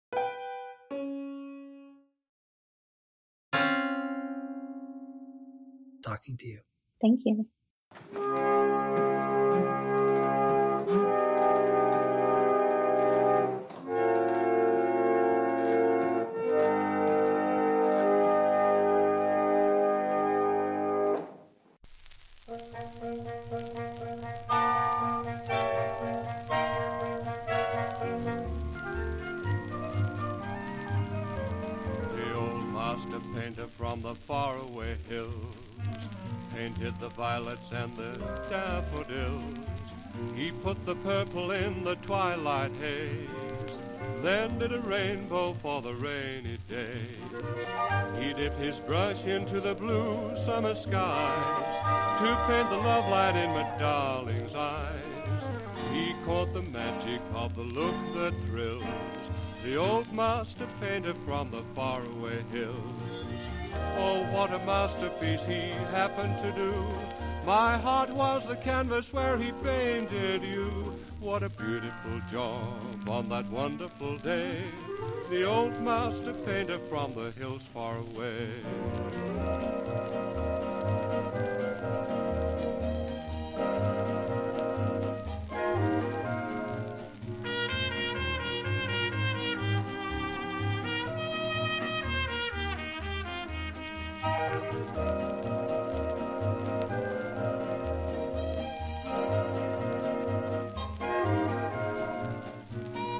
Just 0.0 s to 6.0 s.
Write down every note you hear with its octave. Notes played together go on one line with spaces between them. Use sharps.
B4 G5
C#4
C4 C#4 F4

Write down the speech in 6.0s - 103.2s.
talking to you. Thank you. From the faraway hills painted the violets and the daffodils. He put the purple in the twilight haze, then did a rainbow for the rainy days. He dipped his brush into the blue summer skies to paint the love light in my darling's eyes. He caught the magic of the look that thrills the old master painter from the faraway hills. Oh, what a masterpiece he happened to do. My heart was the canvas where he painted you. What a beautiful job on that wonderful day. The old master painter from the hills far away.